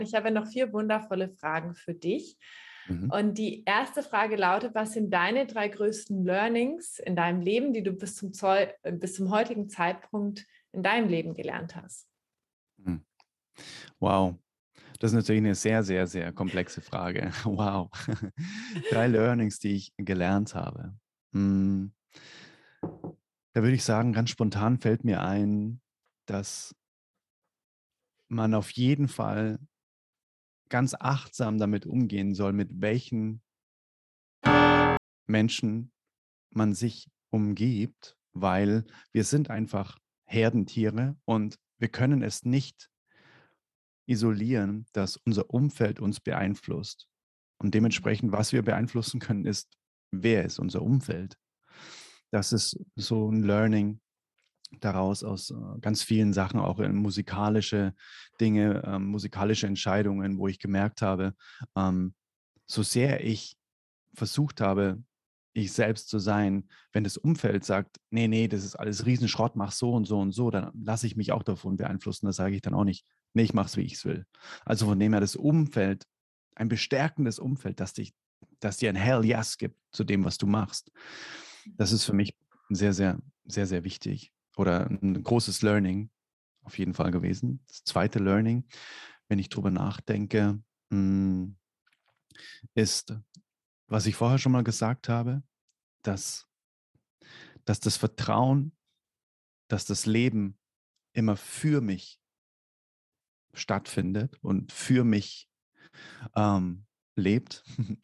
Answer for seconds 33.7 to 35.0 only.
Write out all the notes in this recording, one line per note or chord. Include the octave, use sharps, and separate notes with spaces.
E1 D4